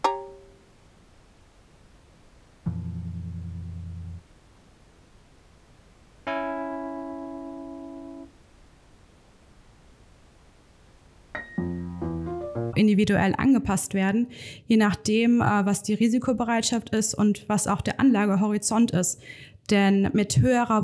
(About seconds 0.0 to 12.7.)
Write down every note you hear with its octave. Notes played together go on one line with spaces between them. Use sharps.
G4 C#5 A#5
F2 A#2 E3 F3
C#4 E4
A#6
F2
E2
F4
D5
A#2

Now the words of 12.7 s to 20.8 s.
individuell angepasst werden, je nachdem, äh, was die Risikobereitschaft ist und was auch der Anlagehorizont ist. Denn mit höherer